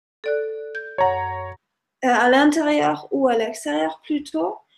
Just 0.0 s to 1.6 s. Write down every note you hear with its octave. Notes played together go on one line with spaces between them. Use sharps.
A4 D5 F#6
G6
F#2 C#5 F#5 A#5